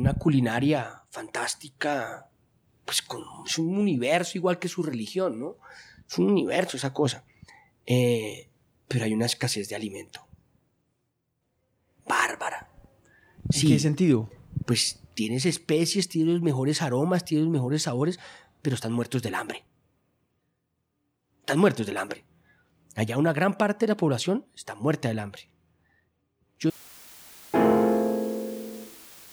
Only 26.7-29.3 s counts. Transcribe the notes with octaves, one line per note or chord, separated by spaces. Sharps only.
A3 A#3 C4 E4 F4 G#4